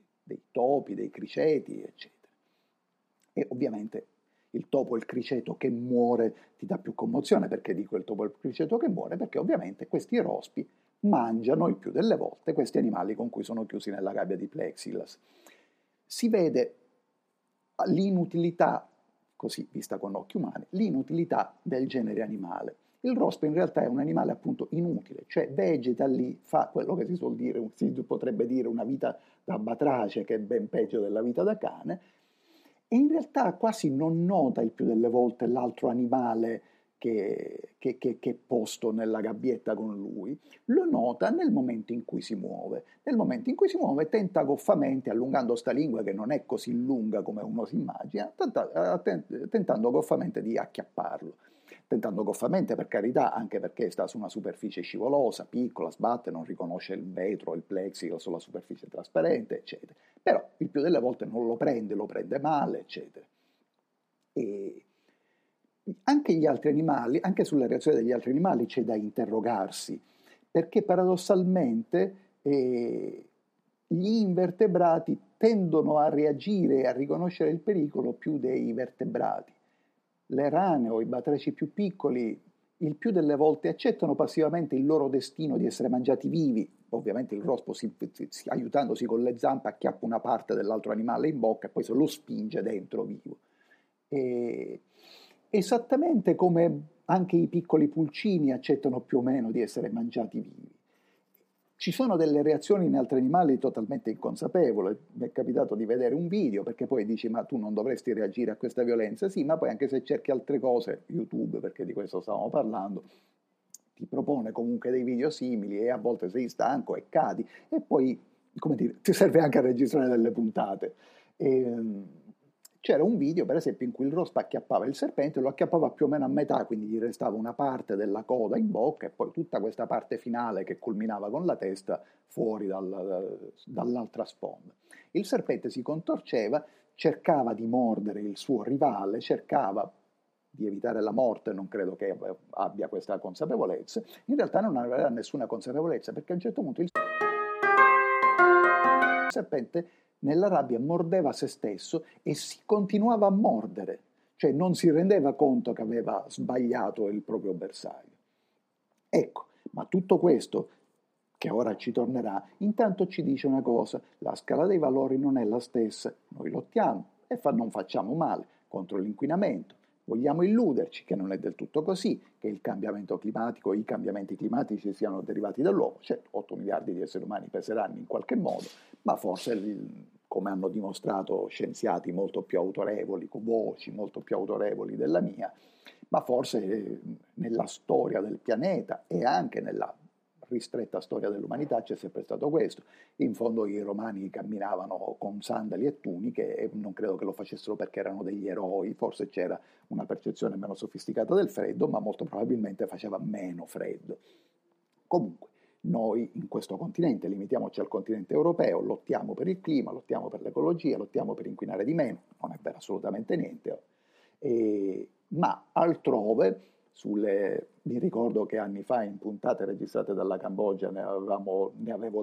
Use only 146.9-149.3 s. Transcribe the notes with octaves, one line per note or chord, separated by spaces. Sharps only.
D#5
G#4
G4
C5
C6
F4
D#5
C4
F#5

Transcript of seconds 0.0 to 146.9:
dei topi, dei criceti, eccetera. E ovviamente il topo il criceto che muore ti dà più commozione, perché dico il topo il criceto che muore? Perché ovviamente questi rospi mangiano il più delle volte questi animali con cui sono chiusi nella gabbia di plexiglas. Si vede l'inutilità, così vista con occhi umani, l'inutilità del genere animale. Il rospo in realtà è un animale appunto inutile, cioè vegeta lì, fa quello che si suol dire, si potrebbe dire una vita da batrace, che è ben peggio della vita da cane, e in realtà quasi non nota il più delle volte l'altro animale che, che, che, che, è posto nella gabbietta con lui, lo nota nel momento in cui si muove. Nel momento in cui si muove tenta goffamente, allungando sta lingua che non è così lunga come uno si immagina, tenta, tentando goffamente di acchiapparlo. tentando goffamente per carità, anche perché sta su una superficie scivolosa, piccola, sbatte, non riconosce il vetro, il plexiglass o la superficie trasparente, eccetera. Però il più delle volte non lo prende, lo prende male, eccetera. E anche gli altri animali, anche sulle reazioni degli altri animali c'è da interrogarsi, perché paradossalmente eh, gli invertebrati tendono a reagire e a riconoscere il pericolo più dei vertebrati. Le rane o i batraci più piccoli il più delle volte accettano passivamente il loro destino di essere mangiati vivi. Ovviamente il rospo, si, si, aiutandosi con le zampe, acchiappa una parte dell'altro animale in bocca e poi se lo spinge dentro vivo. E, esattamente come anche i piccoli pulcini accettano più o meno di essere mangiati vivi. Ci sono delle reazioni in altri animali totalmente inconsapevoli. Mi è capitato di vedere un video perché poi dici ma tu non dovresti reagire a questa violenza. Sì, ma poi anche se cerchi altre cose, YouTube, perché di questo stavamo parlando, ti propone comunque dei video simili e a volte sei stanco e cadi e poi, come dire, ti serve anche a registrare delle puntate. E, ehm, c'era un video, per esempio, in cui il rospo acchiappava il serpente, lo acchiappava più o meno a metà, quindi gli restava una parte della coda in bocca e poi tutta questa parte finale che culminava con la testa fuori dal, dall'altra sponda. Il serpente si contorceva, cercava di mordere il suo rivale, cercava di evitare la morte, non credo che abbia questa consapevolezza, in realtà non aveva nessuna consapevolezza perché a un certo punto il